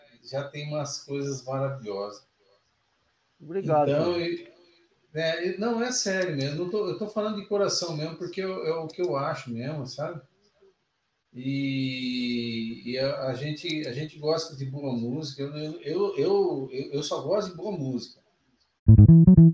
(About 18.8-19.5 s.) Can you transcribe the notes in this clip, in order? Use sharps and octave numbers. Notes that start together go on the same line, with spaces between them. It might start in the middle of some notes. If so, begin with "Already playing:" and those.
A2
G#2
E3
F#3
E3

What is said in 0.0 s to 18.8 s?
já tem umas coisas maravilhosas. Obrigado. Então, é, não, é sério mesmo. Eu tô, eu tô falando de coração mesmo, porque é o que eu acho mesmo, sabe? E, e a, a, gente, a gente gosta de boa música. Eu, eu, eu, eu, eu só gosto de boa música.